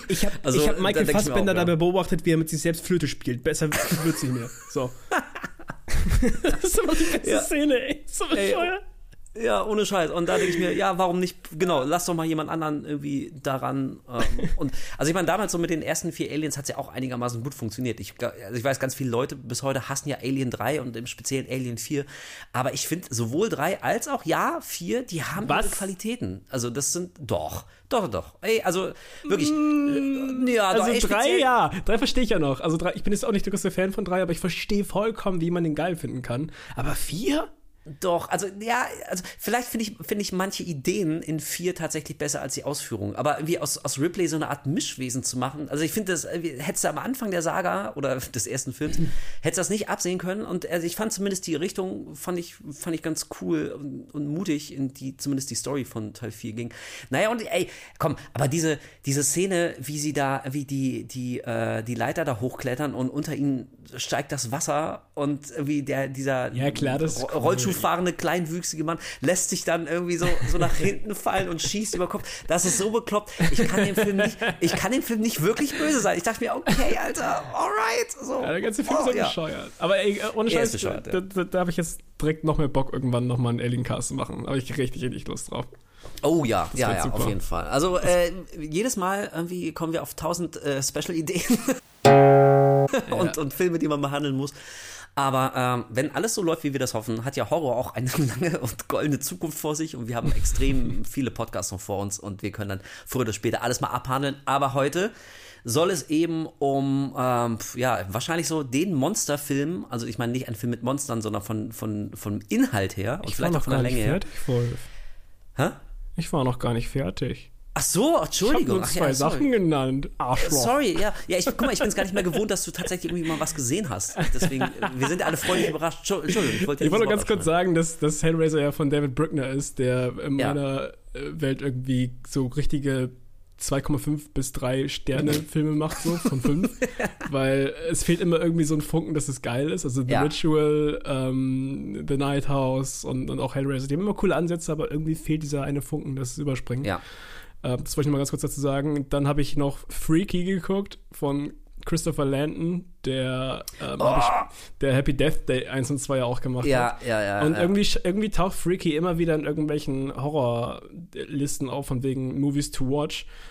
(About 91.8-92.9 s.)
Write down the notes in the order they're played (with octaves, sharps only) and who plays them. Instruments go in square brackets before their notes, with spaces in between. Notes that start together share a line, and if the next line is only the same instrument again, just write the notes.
[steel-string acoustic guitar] C#3 [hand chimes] G#4 C#5 G5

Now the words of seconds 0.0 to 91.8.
Ich habe also, hab Michael Fassbender dabei beobachtet, wie er mit sich selbst Flöte spielt. Besser wird nicht mehr. So. das ist immer die beste ja. Szene, ey. So bescheuert. Ja, ohne Scheiß. Und da denke ich mir, ja, warum nicht, genau, lass doch mal jemand anderen irgendwie daran. Ähm, und also ich meine, damals so mit den ersten vier Aliens hat es ja auch einigermaßen gut funktioniert. Ich, also ich weiß, ganz viele Leute bis heute hassen ja Alien 3 und im speziellen Alien 4. Aber ich finde, sowohl 3 als auch ja, 4, die haben Was? ihre Qualitäten. Also das sind doch, doch, doch. Ey, also wirklich. Mm, äh, ja, also doch, 3 ja. 3 verstehe ich ja noch. Also drei, ich bin jetzt auch nicht der größte Fan von 3, aber ich verstehe vollkommen, wie man den geil finden kann. Aber 4? Doch, also ja, also vielleicht finde ich, finde ich manche Ideen in vier tatsächlich besser als die Ausführung. Aber irgendwie aus, aus Ripley so eine Art Mischwesen zu machen, also ich finde das, hättest du am Anfang der Saga oder des ersten Films, hättest du das nicht absehen können. Und also ich fand zumindest die Richtung, fand ich, fand ich ganz cool und, und mutig, in die zumindest die Story von Teil 4 ging. Naja, und ey, komm, aber diese, diese Szene, wie sie da, wie die, die, äh, die Leiter da hochklettern und unter ihnen steigt das Wasser und wie der, dieser ja, klar, das Rollschuh fahrende, kleinwüchsige Mann lässt sich dann irgendwie so, so nach hinten fallen und schießt über Kopf. Das ist so bekloppt. Ich kann dem Film nicht, ich kann dem Film nicht wirklich böse sein. Ich dachte mir, okay, Alter, alright. So. Ja, der ganze Film oh, ist ja bescheuert. Aber ey, ohne Scheiß, da, da, da habe ich jetzt direkt noch mehr Bock, irgendwann nochmal einen Alien-Cast zu machen. Habe ich richtig, richtig Lust drauf. Oh ja, das ja, ja, auf jeden Fall. Also äh, jedes Mal irgendwie kommen wir auf tausend äh, Special-Ideen